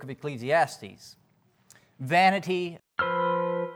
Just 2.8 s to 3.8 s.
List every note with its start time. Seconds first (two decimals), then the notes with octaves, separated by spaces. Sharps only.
2.99 F3 B4 C5 E6 F6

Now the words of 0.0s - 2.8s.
of Ecclesiastes. Vanity